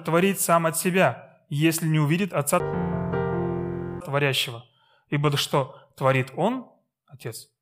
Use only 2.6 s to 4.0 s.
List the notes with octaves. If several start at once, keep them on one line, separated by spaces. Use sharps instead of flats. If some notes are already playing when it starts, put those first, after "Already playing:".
Already playing: G1 G4 A#4
F2
C3
C3 G4 A#4
F3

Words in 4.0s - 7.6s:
Творящего. Ибо что творит Он, Отец,